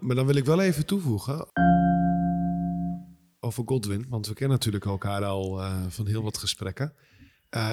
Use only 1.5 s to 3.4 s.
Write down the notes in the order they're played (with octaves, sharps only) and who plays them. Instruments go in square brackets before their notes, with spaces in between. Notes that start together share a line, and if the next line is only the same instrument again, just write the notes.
[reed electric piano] D2 F3 C#4 F5 G6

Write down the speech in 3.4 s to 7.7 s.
over Godwin, want we kennen natuurlijk elkaar al eh, van heel wat gesprekken. Eh,